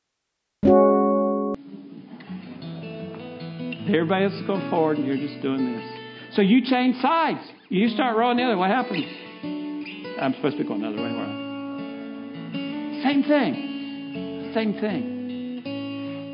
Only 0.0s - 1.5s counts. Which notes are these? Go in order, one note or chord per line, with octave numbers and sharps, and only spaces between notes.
G#3 C#4 F#4